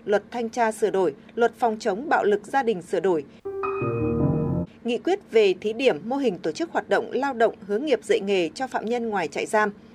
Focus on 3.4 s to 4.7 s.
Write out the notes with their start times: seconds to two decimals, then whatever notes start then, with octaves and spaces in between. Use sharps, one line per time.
3.45 G4
3.63 D#6
3.81 A#2
3.99 D#2
4.20 F#1
4.46 F2